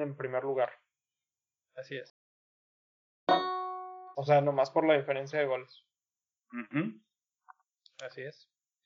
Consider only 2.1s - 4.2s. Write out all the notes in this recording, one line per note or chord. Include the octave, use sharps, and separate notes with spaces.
F#4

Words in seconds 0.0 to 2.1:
en primer lugar. Así es.